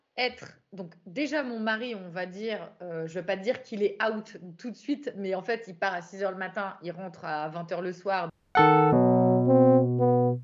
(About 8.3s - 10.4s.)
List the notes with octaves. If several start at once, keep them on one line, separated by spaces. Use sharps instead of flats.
D#3 A4 F#5
B2 F#3
C4
B3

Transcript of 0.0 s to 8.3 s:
être. Donc, déjà, mon mari, on va dire, euh, je vais pas dire qu'il est out tout de suite, mais en fait, il part à 6 h le matin, il rentre à 20 h le soir.